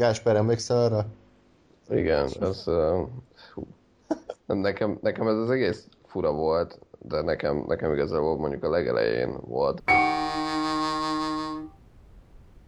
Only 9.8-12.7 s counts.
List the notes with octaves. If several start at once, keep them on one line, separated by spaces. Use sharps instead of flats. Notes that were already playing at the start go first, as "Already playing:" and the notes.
D#3 D#4 F#4 G4 C#7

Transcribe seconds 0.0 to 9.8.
Gásper, emlékszel arra? Igen, ez... Uh, hú. Nekem, nekem ez az egész fura volt, de nekem, nekem igazából mondjuk a legelején volt,